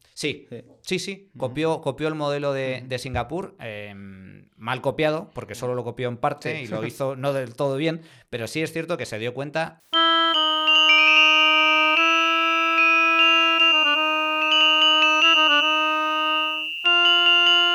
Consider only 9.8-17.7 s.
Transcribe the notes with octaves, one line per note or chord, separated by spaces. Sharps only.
E4 G7
D#4 F#7
F7
F#7
D7
D#7
E7
F7
E4 E7
D#7
F7
E4 F7
D#4
D4
D#4
E7
F#7
F7
F#7
E7
E4 F7
D#4
D4
D#4
F4 F7
F#7
F7
F#7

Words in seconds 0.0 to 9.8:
Sí, sí, sí. Copió, copió el modelo de, Singapur, em, mal copiado, porque solo lo copió en parte y lo hizo no del todo bien, pero sí es cierto que se dio cuenta